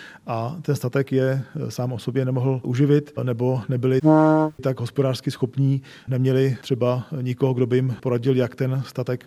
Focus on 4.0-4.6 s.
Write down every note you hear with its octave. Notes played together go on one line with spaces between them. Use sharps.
D#3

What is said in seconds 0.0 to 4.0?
a ten statek je sám o sobě nemohl uživit, nebo nebyli